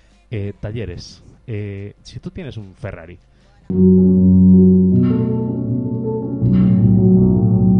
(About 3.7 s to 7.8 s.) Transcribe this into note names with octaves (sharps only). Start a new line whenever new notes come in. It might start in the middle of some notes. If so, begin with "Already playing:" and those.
Already playing: F#2 F#3
F#4
C#4
F#2
F#3
F#4
C#4
B2
A3
A4
C#4
B2
A3
A4
C#4
B1
A2
B1
F#3
B1
A2
B1